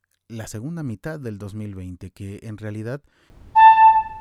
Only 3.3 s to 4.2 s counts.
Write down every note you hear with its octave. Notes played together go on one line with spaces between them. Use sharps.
A5